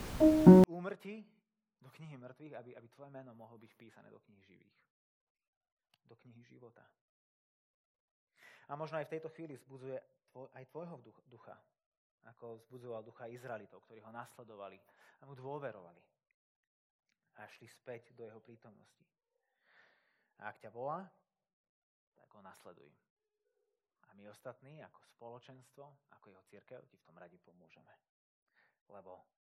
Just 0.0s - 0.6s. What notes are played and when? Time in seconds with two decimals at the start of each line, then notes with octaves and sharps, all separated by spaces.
0.20 D#4
0.46 F#3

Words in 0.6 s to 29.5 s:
úmrtí, do knihy mŕtvych, aby, aby tvoje meno mohlo byť vpísané do knihy živých. Do knihy života. A možno aj v tejto chvíli zbudzuje tvoj, aj tvojho ducha, ako vzbudzoval ducha Izraelitov, ktorí ho nasledovali a mu dôverovali a šli späť do jeho prítomnosti. A ak ťa volá, tak ho nasleduj. A my ostatní, ako spoločenstvo, ako jeho církev, ti v tom radi pomôžeme. Lebo